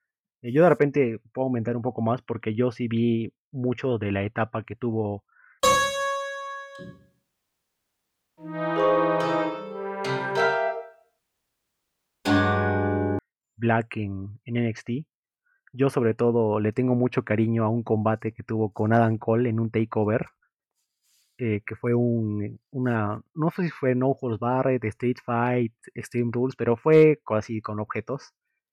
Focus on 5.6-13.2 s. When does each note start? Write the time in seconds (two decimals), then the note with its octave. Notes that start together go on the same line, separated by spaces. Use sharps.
5.63 C#5
8.40 E3 D#4
8.76 G#4 C5 C#6
9.20 A4
9.55 G3
10.04 C3 F3
10.35 G4 A#4 E5 F5 A#5
12.25 G2 F#3 G#3 D4 C#5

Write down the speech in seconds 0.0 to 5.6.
Eh, yo de repente puedo aumentar un poco más porque yo sí vi mucho de la etapa que tuvo